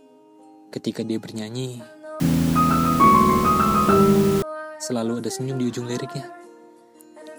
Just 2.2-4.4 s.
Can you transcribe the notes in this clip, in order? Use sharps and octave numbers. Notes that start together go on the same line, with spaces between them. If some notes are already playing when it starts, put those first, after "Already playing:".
Already playing: E1 E2 C#3 E3
D#6
E6
D#6
E1 D2 D3 F#3 A#3 C#6
C6
C6
D#6
E6
D#6
G#2 D#3 G3 E6